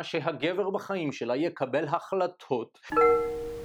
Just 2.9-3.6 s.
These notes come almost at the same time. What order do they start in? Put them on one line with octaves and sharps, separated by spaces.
D#4 A#4 F#5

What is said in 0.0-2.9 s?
שהגבר בחיים שלה יקבל החלטות,